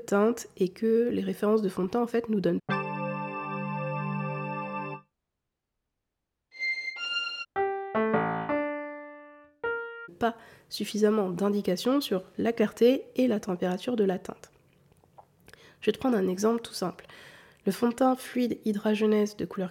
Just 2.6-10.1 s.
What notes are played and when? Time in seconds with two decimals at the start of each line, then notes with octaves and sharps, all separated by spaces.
2.69 D3 G3 C5 A5 D6 E7
6.56 C7
7.00 F6
7.56 G4
7.95 A3
8.14 A1
8.49 D4
9.64 A#4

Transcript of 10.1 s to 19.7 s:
pas suffisamment d'indications sur la clarté et la température de la teinte. Je vais te prendre un exemple tout simple. Le fond de teint fluide Hydra de couleur